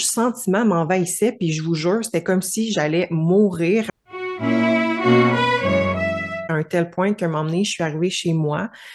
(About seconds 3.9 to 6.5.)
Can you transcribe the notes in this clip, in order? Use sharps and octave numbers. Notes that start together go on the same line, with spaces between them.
F#4
A#2 A#3 C#4 E4
B2 A#3 C#4 F#4
B4
F#2 E3 G#3 C#5
E5